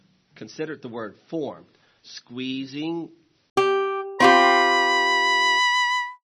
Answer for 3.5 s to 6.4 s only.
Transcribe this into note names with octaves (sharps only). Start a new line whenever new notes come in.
G4
C4 F4 G4 B5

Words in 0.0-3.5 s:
considered the word formed, squeezing